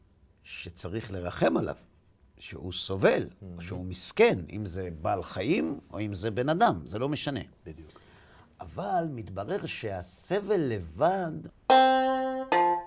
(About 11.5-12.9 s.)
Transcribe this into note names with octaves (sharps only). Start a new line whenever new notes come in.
C4
F3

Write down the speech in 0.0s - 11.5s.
שצריך לרחם עליו, שהוא סובל, או שהוא מסכן, אם זה בעל חיים או אם זה בן אדם, זה לא משנה. בדיוק. אבל מתברר שהסבל לבד